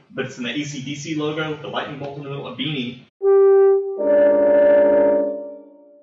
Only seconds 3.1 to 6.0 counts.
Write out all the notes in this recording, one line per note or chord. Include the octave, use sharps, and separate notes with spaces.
G4
G#3 C#4 D4 F4 A#4 D5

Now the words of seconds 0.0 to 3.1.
but it's in the ACDC logo, the lightning bolt in the middle, a beanie.